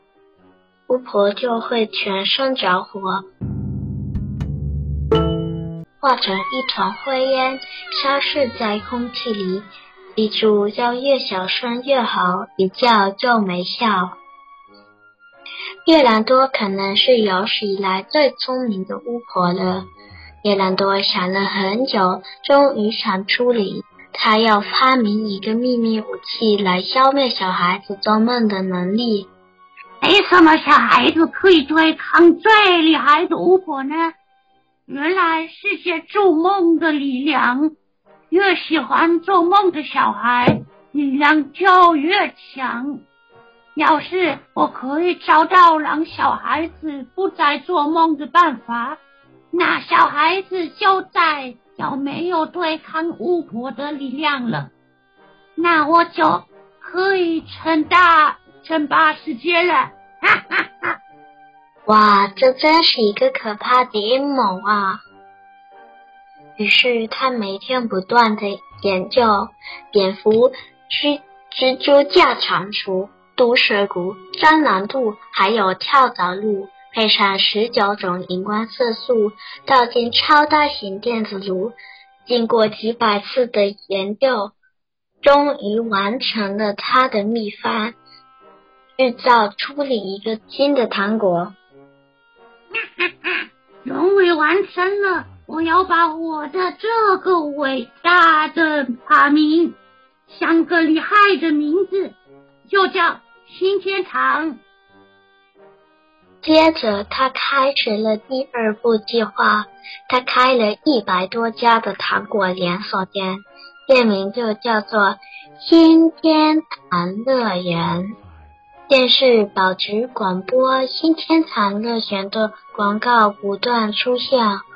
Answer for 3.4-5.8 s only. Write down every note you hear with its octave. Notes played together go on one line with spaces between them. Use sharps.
C#2 G2 B2
G#3
D2
E3 A4 F#7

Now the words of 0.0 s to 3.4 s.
巫婆就会全身着火，